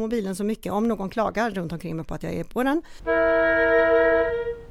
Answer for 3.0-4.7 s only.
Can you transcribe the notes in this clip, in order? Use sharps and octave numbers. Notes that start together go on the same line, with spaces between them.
E4 A#4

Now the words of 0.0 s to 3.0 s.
mobilen så mycket, om någon klagar runt omkring mig på att jag är på den,